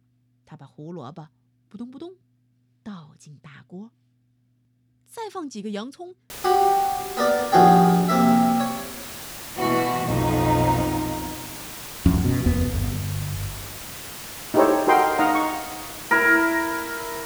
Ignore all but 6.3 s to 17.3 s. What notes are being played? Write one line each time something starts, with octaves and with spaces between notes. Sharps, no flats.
F#4 G4 F#5
B3 A#4 D5
A#1 D#2 F#4 G#4 G5
C3 A#3 E5
C#5
B2 E3 F#4
B1 F2 B2 D#4
D1 F#2 F3 C#4
B2
F1 D#2 B3
G1
D#4 E4 G4 A4 C5 C#5
F#4 A4 A#4 D#5 G5 C6
D#4 D#5 F5 F#5 A#5
C#6
E4 A#4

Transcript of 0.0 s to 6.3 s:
他把胡萝卜扑通扑通倒进大锅。再放几个洋葱，